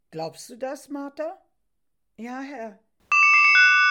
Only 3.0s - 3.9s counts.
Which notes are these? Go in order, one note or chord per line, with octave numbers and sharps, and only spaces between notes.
D6 E7
C#7
D6 C7
C#7
F#6